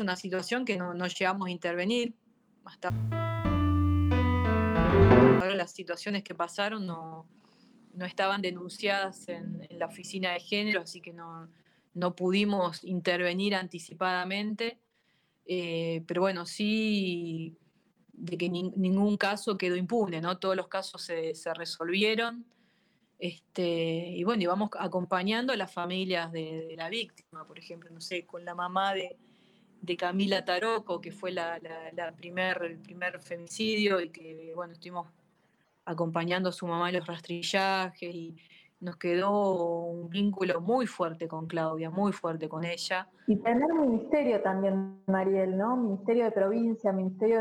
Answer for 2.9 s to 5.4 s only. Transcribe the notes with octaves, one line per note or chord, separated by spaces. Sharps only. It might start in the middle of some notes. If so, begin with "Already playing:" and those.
Already playing: A2
E4
F2 D4
B3
A3
E2 E3
F3
F2 G3
G2 A3
B2 B3
C3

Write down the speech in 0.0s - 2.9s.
una situación que no, no, llegamos a intervenir. Hasta